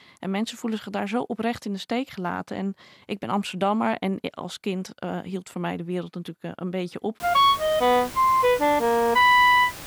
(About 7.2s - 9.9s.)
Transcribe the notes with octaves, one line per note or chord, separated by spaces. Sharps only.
F5
C#6
D#5
B3
C6
B4
D4
A#3
B5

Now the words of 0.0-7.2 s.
En mensen voelen zich daar zo oprecht in de steek gelaten. En ik ben Amsterdammer en als kind hield voor mij de wereld natuurlijk een beetje op